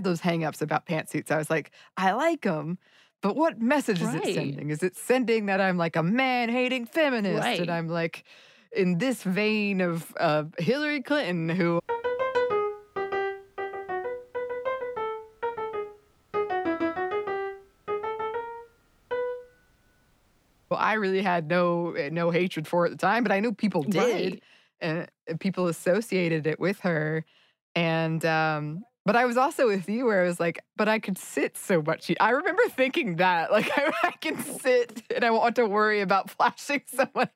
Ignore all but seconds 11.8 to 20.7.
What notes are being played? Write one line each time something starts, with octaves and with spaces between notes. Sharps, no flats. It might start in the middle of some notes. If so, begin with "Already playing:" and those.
A#4
B4
C5
B4
G#4
G4
G4
G4
G4
F#4
B4
B4
B4
C5
B4
A4
A#4
A4
G#4
G#4
F#4
E4
E4
F#4
G#4
G4
G#4
A4
A4
A#4
B4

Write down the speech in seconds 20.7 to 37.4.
I really had no no hatred for at the time, but I knew people did, right. and people associated it with her. And um, but I was also with you where I was like, but I could sit so much. I remember thinking that, like, I, I can sit and I want to worry about flashing someone.